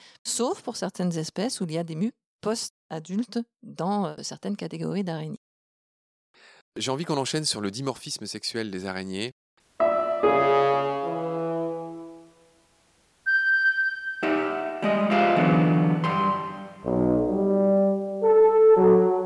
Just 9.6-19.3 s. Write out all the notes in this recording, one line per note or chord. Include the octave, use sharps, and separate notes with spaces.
D5 E5
C#3 G#4
E3
G6
D#4 G4 E5 F#5
G3 G#3 D#5
F4 G4 G#4 C5 E5 F5
D3 E3 F#3 B3
G2 G3 C6
B1
G3
A4
F#3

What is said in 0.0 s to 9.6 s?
sauf pour certaines espèces où il y a des mues post-adultes dans euh, certaines catégories d'araignées. J'ai envie qu'on enchaîne sur le dimorphisme sexuel des araignées.